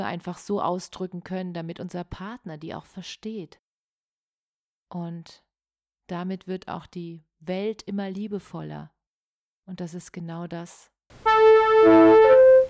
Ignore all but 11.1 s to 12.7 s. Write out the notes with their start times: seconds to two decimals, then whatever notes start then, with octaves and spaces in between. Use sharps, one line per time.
11.25 A4
11.84 E4
12.24 C5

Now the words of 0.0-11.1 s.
einfach so ausdrücken können, damit unser Partner die auch versteht. Und damit wird auch die Welt immer liebevoller. Und das ist genau das,